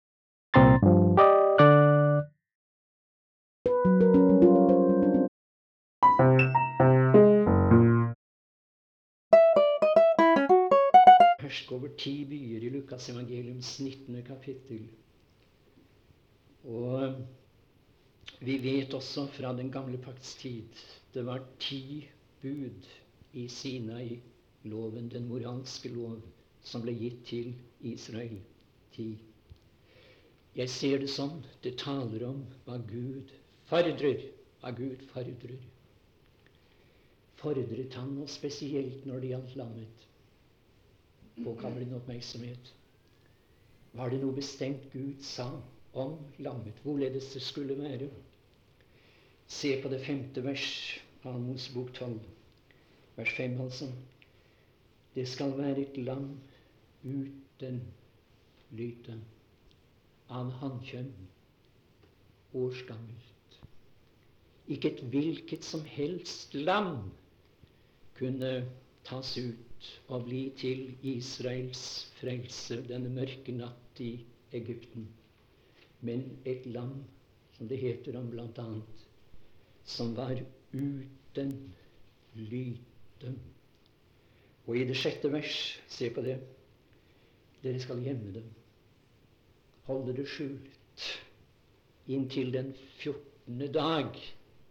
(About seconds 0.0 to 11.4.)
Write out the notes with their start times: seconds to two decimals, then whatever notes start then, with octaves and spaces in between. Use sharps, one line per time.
0.54 C2 A#2 C4 A#5 C6 A6
0.82 G2 F3
1.17 G4 D5 D#5
1.58 D3 D5 F#6
3.66 B4
3.85 F#3
4.01 A#4
4.14 C#4
4.29 G3
4.42 F4
4.55 C#5
4.69 C5
4.89 G3
5.03 D4
5.14 C4
6.03 B5
6.19 C3
6.39 E7
6.55 A#5
6.80 C3
7.14 G#3
7.46 F#1
7.71 A#2
9.33 E5
9.56 D5
9.82 D#5
9.96 E5
10.19 E4
10.36 C#4
10.49 F#4
10.71 C#5
10.94 F#5
11.07 F#5
11.20 F5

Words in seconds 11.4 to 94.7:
herske over ti byer i Lukas evangeliums 19. kapittel. Og eh, vi vet også fra den gamle pakts tid det var ti bud i Sinai-loven, den moralske lov, som ble gitt til Israel. Ti. Jeg ser det sånn. Det taler om hva Gud fordrer. Hva Gud fordrer. Fordret han noe spesielt når det gjaldt lammet? Påkaller oppmerksomhet. Var det noe bestemt Gud sa om lammet, hvorledes det skulle være? Se på det femte vers av Mosebok 12, vers 5, altså. Det skal være et lam uten lyte av hannkjønn, årsgammelt. Ikke et hvilket som helst lam kunne tas ut og bli til Israels frelse denne mørke natt i Egypten. Men et lam, som det heter om annet, som var uten lyte. Og i det sjette vers, se på det, dere skal gjemme dem holde det skjult inntil den 14. dag